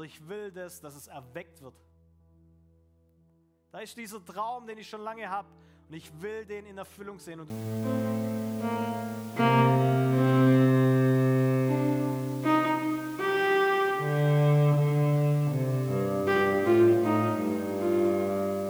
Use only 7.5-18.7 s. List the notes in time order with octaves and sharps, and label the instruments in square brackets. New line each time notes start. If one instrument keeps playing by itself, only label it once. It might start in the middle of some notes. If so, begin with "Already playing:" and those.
Already playing: [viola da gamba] A2
[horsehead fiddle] C4
A#3
[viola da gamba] C3 [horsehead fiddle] A#3
[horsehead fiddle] C4
D4
D#4
G4
[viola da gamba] D3
D3
C3
G2
[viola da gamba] G2 [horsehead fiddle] G4
[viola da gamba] A2 [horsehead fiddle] F4
[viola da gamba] A2 [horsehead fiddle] D#4
[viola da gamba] G2
[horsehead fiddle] F4